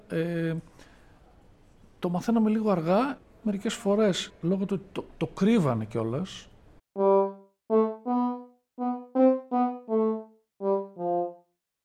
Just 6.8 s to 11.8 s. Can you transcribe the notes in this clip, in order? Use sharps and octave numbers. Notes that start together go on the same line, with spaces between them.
G3
A3
B3
B3
C4
B3
A3
G3
F3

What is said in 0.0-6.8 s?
Ε, το μαθαίναμε λίγο αργά, μερικές φορές, λόγω του ότι το, το κρύβανε κιόλας